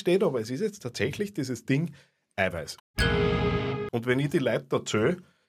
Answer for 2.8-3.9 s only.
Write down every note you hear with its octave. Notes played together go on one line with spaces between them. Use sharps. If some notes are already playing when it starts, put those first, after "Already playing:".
A#1 E2 G#2 C3 G#4 A#4 F#6 G#6